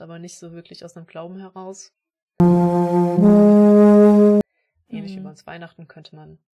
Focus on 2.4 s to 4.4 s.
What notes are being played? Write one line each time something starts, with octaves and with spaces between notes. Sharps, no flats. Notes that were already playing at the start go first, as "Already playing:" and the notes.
Already playing: F3
G#3